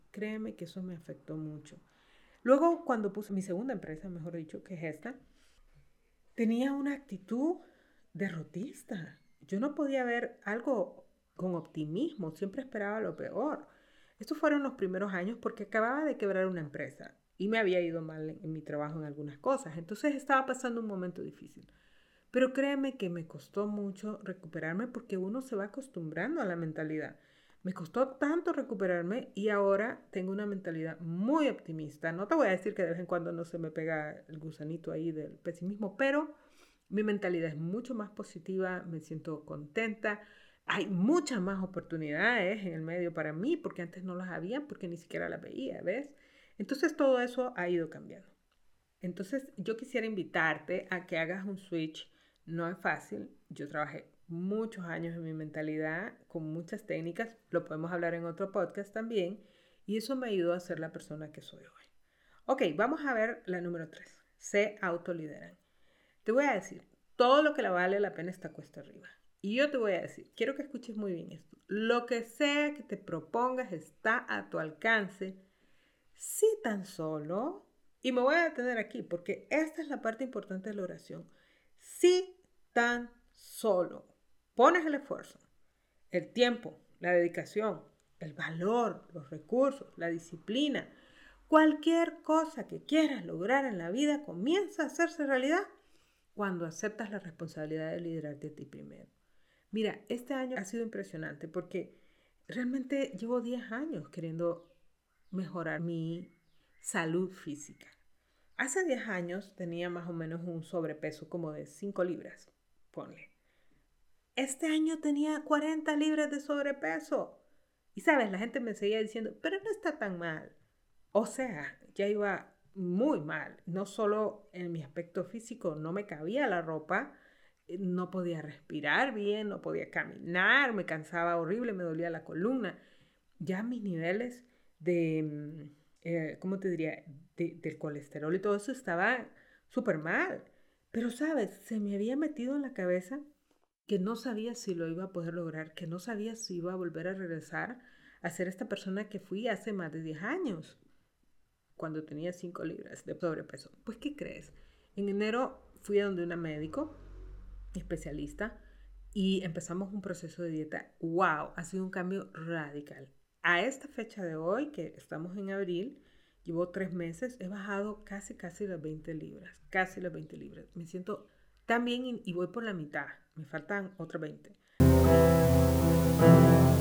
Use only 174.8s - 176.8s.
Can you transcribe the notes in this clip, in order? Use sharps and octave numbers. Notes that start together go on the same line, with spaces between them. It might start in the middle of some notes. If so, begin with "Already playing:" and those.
Already playing: E2 C3
E3
E2 C3
E3
F2 C3 E3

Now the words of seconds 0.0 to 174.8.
Créeme que eso me afectó mucho. Luego, cuando puse mi segunda empresa, mejor dicho, que es esta, tenía una actitud derrotista. Yo no podía ver algo con optimismo, siempre esperaba lo peor. Estos fueron los primeros años porque acababa de quebrar una empresa y me había ido mal en, mi trabajo en algunas cosas. Entonces estaba pasando un momento difícil. Pero créeme que me costó mucho recuperarme porque uno se va acostumbrando a la mentalidad. Me costó tanto recuperarme y ahora tengo una mentalidad muy optimista. No te voy a decir que de vez en cuando no se me pega el gusanito ahí del pesimismo, pero mi mentalidad es mucho más positiva, me siento contenta. Hay muchas más oportunidades en el medio para mí porque antes no las había porque ni siquiera las veía, ¿ves? Entonces todo eso ha ido cambiando. Entonces yo quisiera invitarte a que hagas un switch no es fácil. Yo trabajé muchos años en mi mentalidad con muchas técnicas. Lo podemos hablar en otro podcast también. Y eso me ayudó a ser la persona que soy hoy. Ok, vamos a ver la número 3. Se autolideran. Te voy a decir, todo lo que la vale la pena está cuesta arriba. Y yo te voy a decir, quiero que escuches muy bien esto. Lo que sea que te propongas está a tu alcance. Si tan solo, y me voy a detener aquí porque esta es la parte importante de la oración. Si tan solo pones el esfuerzo, el tiempo, la dedicación, el valor, los recursos, la disciplina, cualquier cosa que quieras lograr en la vida comienza a hacerse realidad cuando aceptas la responsabilidad de liderarte a ti primero. Mira, este año ha sido impresionante porque realmente llevo 10 años queriendo mejorar mi salud física. Hace 10 años tenía más o menos un sobrepeso como de 5 libras, ponle. Este año tenía 40 libras de sobrepeso. Y sabes, la gente me seguía diciendo, pero no está tan mal. O sea, ya iba muy mal. No solo en mi aspecto físico, no me cabía la ropa, no podía respirar bien, no podía caminar, me cansaba horrible, me dolía la columna. Ya mis niveles de mm, eh, ¿cómo te diría? del colesterol y todo eso estaba súper mal. Pero, ¿sabes? Se me había metido en la cabeza que no sabía si lo iba a poder lograr, que no sabía si iba a volver a regresar a ser esta persona que fui hace más de 10 años, cuando tenía 5 libras de sobrepeso. Pues, ¿qué crees? En enero fui a donde una médico especialista y empezamos un proceso de dieta. ¡Wow! Ha sido un cambio radical a esta fecha de hoy, que estamos en abril, llevo tres meses, he bajado casi, casi las 20 libras, casi las 20 libras. Me siento tan bien y, voy por la mitad, me faltan otras 20.